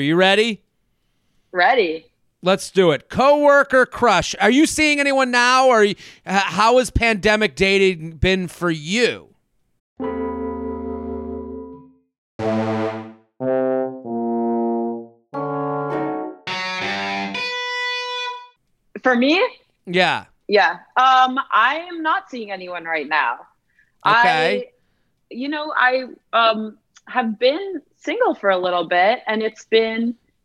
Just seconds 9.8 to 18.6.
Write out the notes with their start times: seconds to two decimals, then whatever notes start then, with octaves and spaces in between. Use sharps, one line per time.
10.00 D#2 C4 A4 B5
12.39 A2
13.41 C3
14.05 A#2
15.34 D3 C#4
15.90 D#4 F#4 A4
16.48 F#3
16.82 G2
17.35 B4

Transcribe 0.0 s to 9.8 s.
You ready? Ready? Let's do it. Coworker crush. Are you seeing anyone now, or how has pandemic dating been for you?